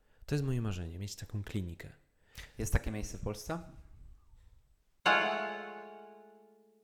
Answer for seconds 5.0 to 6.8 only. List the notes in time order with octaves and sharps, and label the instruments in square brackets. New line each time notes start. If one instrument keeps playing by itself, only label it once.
[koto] G#3 A3 F4 C#5 F#5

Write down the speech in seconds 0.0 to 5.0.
To jest moje marzenie, mieć taką klinikę. Jest takie miejsce w Polsce?